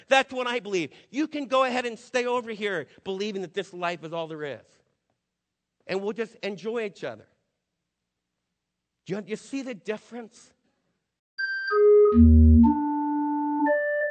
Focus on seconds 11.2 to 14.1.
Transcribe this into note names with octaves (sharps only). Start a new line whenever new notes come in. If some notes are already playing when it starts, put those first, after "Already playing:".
G6
G#4
D#2
D4
D5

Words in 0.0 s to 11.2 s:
That's what I believe. You can go ahead and stay over here believing that this life is all there is. And we'll just enjoy each other. You, you see the difference?